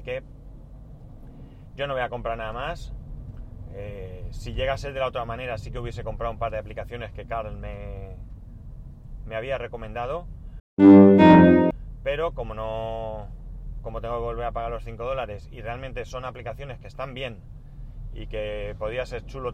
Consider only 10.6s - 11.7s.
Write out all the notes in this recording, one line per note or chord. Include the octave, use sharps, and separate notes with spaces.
G2 D4
F2 D#4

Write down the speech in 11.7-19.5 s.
Pero como no. Como tengo que volver a pagar los 5 dólares y realmente son aplicaciones que están bien y que podría ser chulo